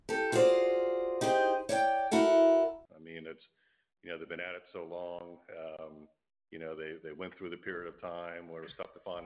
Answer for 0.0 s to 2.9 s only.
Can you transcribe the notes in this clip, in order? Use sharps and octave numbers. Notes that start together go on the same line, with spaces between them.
G4 A4
F4 F#4 G#4 A#4 C5 D5
D#4 G4 G#4 C5
C#5 D5 F5 G5
E4 F#4 A4 A#4 F#5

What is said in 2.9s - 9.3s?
I mean, it's, you know, they've been at it so long. Um, you know, they went through the period of time where it was tough to find